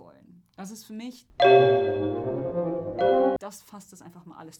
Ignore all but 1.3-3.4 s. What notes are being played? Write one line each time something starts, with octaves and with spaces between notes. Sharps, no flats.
C3 G4 C#5 F5
A#2
G#2
G#2
A#2
C3
C#3
F3
F3
E3
G#2
A#2
G3 G4 C5 F5
C4
C#4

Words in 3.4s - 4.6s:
das fasst das einfach mal alles